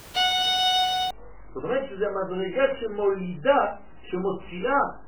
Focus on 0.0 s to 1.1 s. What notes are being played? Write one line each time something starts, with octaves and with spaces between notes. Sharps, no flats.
F#5